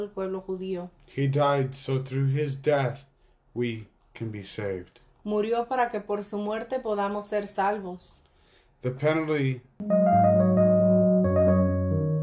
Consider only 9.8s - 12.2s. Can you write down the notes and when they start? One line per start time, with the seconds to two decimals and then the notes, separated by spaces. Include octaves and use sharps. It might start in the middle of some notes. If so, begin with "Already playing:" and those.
Already playing: G#3
9.90 F#3 D#5
10.06 F5
10.12 G#2
10.24 D#5
10.34 F#3
10.40 C#5
10.57 G#2 D#5
10.79 F#3
11.02 F#3
11.24 F#2 C#5
11.36 D#5
11.46 F#2 C#5
11.69 F#2
11.91 D#3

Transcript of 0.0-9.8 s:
el pueblo judío. He died so through his death we can be saved. Murió para que por su muerte podamos ser salvos. The penalty